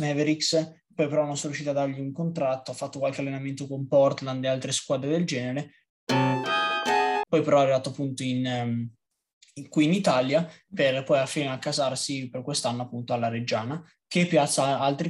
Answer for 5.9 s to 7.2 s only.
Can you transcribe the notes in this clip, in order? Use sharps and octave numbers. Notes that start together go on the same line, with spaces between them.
C3 F#3 C4 G4 A5
F#2 E5 G#5 D#6 G6
C4 G#4 D#5 F#5 G#5 A5